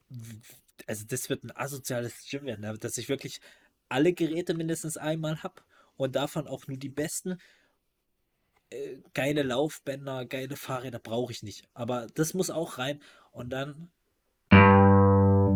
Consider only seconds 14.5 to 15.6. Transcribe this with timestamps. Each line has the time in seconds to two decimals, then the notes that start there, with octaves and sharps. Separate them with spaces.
14.52 G2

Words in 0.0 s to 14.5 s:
also das wird ein asoziales Gym werden, ne? dass ich wirklich alle Geräte mindestens einmal habe und davon auch nur die besten. äh, geile Laufbänder, geile Fahrräder brauche ich nicht. Aber das muss auch rein. Und dann,